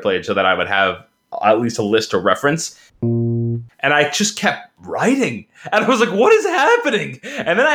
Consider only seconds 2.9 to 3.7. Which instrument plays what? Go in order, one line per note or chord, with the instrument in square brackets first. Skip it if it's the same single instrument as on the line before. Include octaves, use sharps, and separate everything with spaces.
[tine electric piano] A#2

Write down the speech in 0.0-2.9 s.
played so that I would have at least a list to reference.